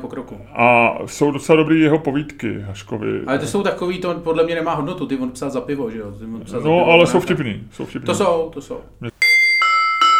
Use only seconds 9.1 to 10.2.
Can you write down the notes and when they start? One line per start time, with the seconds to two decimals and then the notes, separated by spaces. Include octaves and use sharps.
9.22 C7
9.62 E6
10.01 E6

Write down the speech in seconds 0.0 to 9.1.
pokroku. A jsou docela dobrý jeho povídky Haškovi. Ale to jsou takový, to podle mě nemá hodnotu, ty on psal za pivo, že jo? no, pivo, ale jsou vtipný, jsou vtipný. To jsou, to jsou. Mně